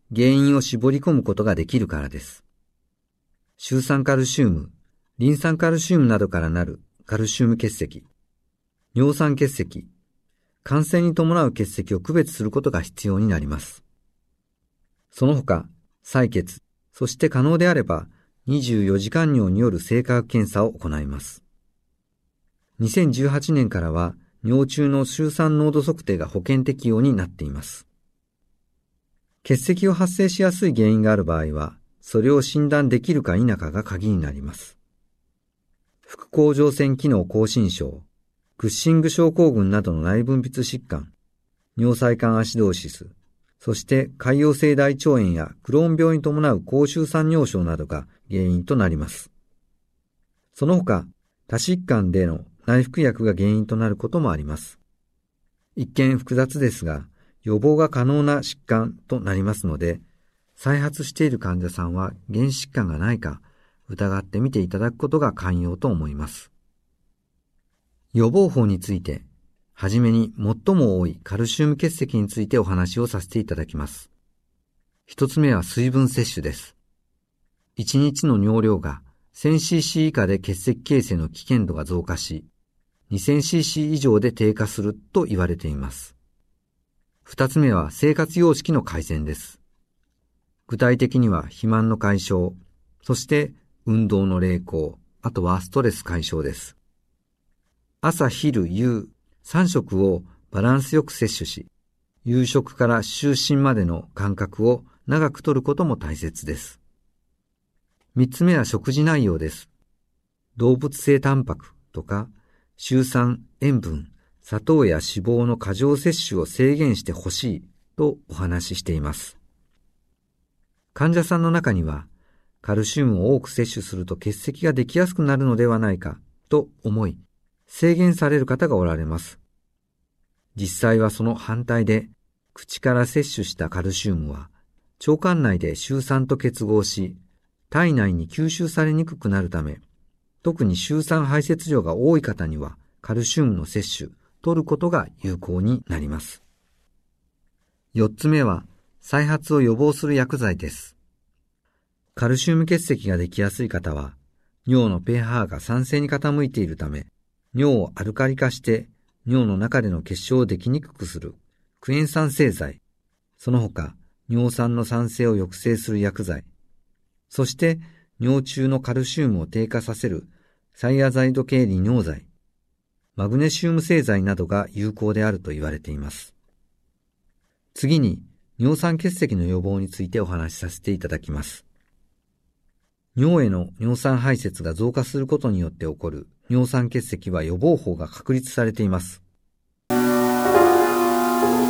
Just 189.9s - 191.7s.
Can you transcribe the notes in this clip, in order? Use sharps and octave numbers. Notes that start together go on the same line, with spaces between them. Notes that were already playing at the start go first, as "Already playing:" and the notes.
Already playing: B2 D4 F#4
F#4
F4 G#4
B2 G#4
A4